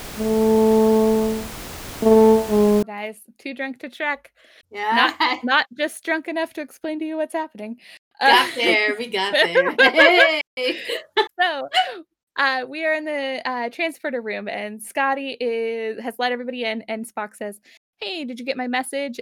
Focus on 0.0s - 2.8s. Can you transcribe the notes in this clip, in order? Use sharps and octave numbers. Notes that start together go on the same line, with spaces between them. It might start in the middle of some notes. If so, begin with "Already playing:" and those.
A3
A3
G#3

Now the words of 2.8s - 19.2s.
guys, too drunk to trek Yeah, not just drunk enough to explain to you what's happening. got Uh, there. We got there. Hey! so uh, we are in the uh, transporter room, and Scotty is has let everybody in, and Spock says, "Hey, did you get my message?"